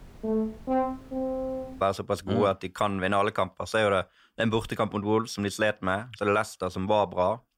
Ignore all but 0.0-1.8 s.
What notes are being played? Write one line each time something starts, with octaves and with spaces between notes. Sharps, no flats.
A3
C4
C4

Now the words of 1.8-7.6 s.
være såpass gode at de kan vinne alle kamper, så er jo det, det er en bortekamp mot Wolves som de slet med, så er det Leicester som var bra.